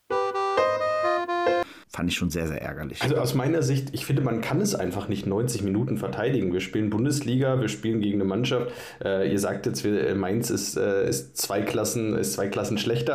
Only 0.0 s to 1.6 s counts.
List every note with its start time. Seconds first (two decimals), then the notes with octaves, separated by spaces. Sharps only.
0.10 G4 B4
0.34 G4
0.57 C5 D#5
0.80 D#5
1.04 F4
1.28 F4
1.46 C5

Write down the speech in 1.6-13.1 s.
fand ich schon sehr, sehr ärgerlich. Also aus meiner Sicht, ich finde, man kann es einfach nicht 90 Minuten verteidigen. Wir spielen Bundesliga, wir spielen gegen eine Mannschaft. Äh, ihr sagt jetzt, wir, Mainz ist, äh, ist, zwei Klassen, ist zwei Klassen schlechter